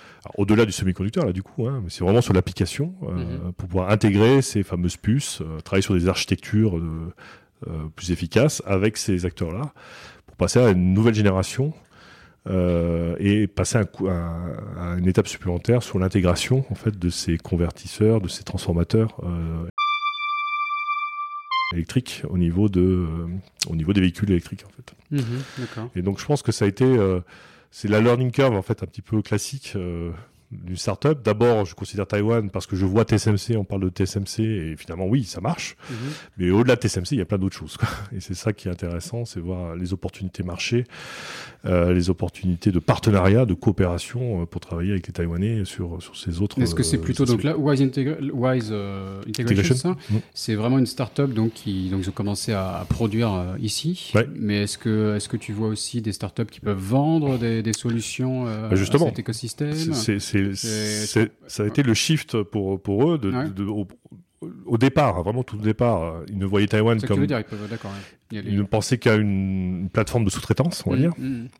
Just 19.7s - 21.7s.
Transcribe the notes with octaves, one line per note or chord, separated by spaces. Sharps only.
D6
C6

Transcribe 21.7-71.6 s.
électriques au niveau de euh, au niveau des véhicules électriques en fait. Mmh, et donc je pense que ça a été c'est la learning curve en fait un petit peu classique euh, d'une startup. D'abord, je considère Taïwan parce que je vois TSMC, on parle de TSMC et finalement oui, ça marche. Mhm. Mais au-delà de TSMC, il y a plein d'autres choses. Quoi. Et c'est ça qui est intéressant, c'est voir les opportunités marché, euh, les opportunités de partenariat, de coopération euh, pour travailler avec les Taïwanais sur sur ces autres. Est-ce que c'est euh, plutôt donc là Wise, Wise euh, Integration, mm. c'est vraiment une startup donc qui donc ont commencé à, à produire euh, ici. Ouais. Mais est-ce que est-ce que tu vois aussi des startups qui peuvent vendre des, des solutions bah, justement, à cet écosystème? C'est ça a été le shift pour, pour eux de, de, au, au, départ, vraiment tout au départ, ils ne voyaient Taïwan comme. Dire, ils, ils ne pensaient qu'à une, une, plateforme de sous-traitance, on va mmh, dire, mmh.